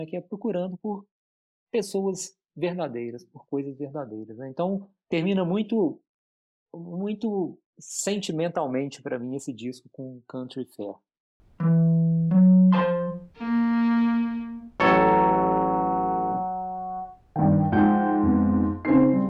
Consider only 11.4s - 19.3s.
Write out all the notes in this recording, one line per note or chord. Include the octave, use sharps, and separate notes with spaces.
E3
F#3
F3 C5 A5 C6
A#3
A1 F#3 A4 C#5
G2 D#3 D4 G5
G#2 F3 F#5 G5 G6
F2 B3
C#3 C4 D#4 C5 C7
G3